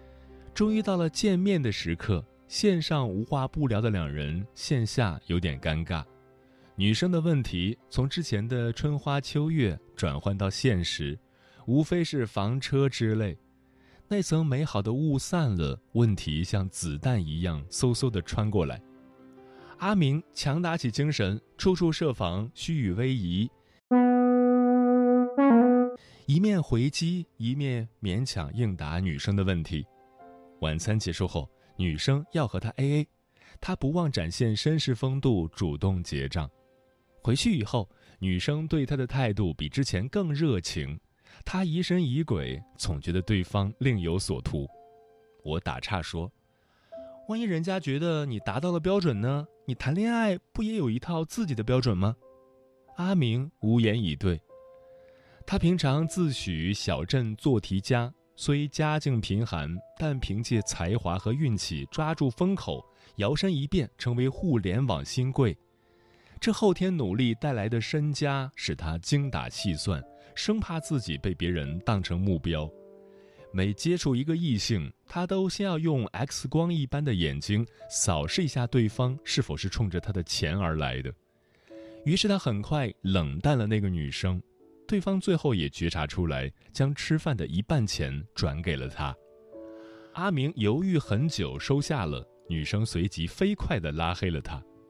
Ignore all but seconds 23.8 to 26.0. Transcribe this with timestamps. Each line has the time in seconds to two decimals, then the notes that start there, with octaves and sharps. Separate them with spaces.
23.91 B3
25.37 C#4
25.50 A#3
25.61 B3